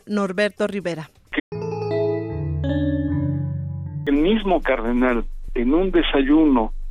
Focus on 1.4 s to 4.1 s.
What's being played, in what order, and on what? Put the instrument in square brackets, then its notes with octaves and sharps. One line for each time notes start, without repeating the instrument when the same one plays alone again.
[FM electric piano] E3 G#4
A2
A4
G#4
G#4
E4
E2 D3
C#4
D4
F#2 C#3 E3
D3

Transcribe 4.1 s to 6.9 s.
el mismo cardenal, en un desayuno,